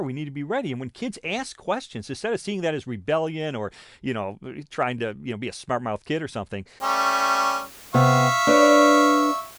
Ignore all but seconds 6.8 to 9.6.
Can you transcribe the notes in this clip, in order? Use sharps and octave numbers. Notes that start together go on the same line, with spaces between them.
G3 A3 C#4
C3 B3 E5 F5 C#6
D4 B4 C#5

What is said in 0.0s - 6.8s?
We need to be ready. And when kids ask questions, instead of seeing that as rebellion or, you know, trying to, you know, be a smart mouth kid or something,